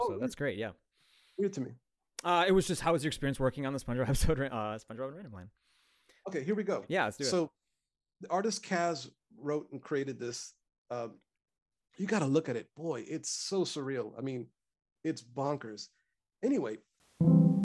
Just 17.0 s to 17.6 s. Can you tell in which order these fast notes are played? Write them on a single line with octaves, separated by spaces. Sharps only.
E3 F3 C4 G3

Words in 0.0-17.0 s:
Oh, so that's great. Yeah. Weird to me. Uh, it was just how was your experience working on the SpongeBob episode, uh, SpongeBob in Random Land? Okay, here we go. Yeah, let's do it. So the artist Kaz wrote and created this. Um, you got to look at it. Boy, it's so surreal. I mean, it's bonkers. Anyway,